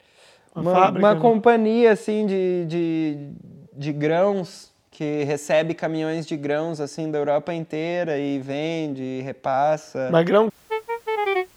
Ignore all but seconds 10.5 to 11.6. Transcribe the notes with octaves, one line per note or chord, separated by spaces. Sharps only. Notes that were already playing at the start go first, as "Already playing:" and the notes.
A4
A#4
A4
G#4
G4
F#4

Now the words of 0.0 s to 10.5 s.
Uma fábrica, uma né? companhia, assim, de, de, de grãos, que recebe caminhões de grãos, assim, da Europa inteira e vende, repassa, Magrão,